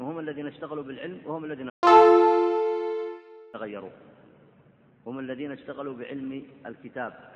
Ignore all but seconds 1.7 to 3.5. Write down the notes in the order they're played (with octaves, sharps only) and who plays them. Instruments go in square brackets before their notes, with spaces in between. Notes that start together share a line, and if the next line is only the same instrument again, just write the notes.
[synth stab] F4 A4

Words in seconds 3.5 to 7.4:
غيروه هم الذين اشتغلوا بعلم الكتاب